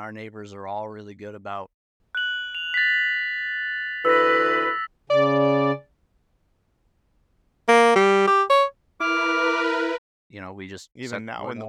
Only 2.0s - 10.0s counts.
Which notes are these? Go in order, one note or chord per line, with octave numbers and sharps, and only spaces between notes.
F#6 F#7
F7
A6 B6
D2 E3 B4 E6 A#6
C#3 D5
A#3
G3
G4
C#5
E4 A#4 B4 D6 F6